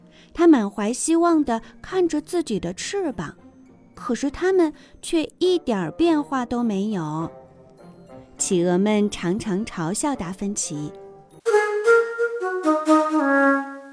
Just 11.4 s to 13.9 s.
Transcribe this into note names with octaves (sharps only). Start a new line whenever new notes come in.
A#4
G#4
A#4
A#4
F#4
D#4
D#4
D#4
C#4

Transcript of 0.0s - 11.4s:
他满怀希望地看着自己的翅膀，可是它们却一点变化都没有。企鹅们常常嘲笑达芬奇